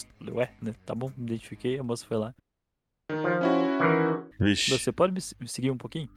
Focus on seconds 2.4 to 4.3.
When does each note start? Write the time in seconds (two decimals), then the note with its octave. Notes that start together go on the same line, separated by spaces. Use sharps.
3.09 D#3
3.24 F3
3.41 C#4 E4 F#4
3.80 D#3 E3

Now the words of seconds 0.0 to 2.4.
ué, né? Tá bom, me identifiquei, a moça foi lá.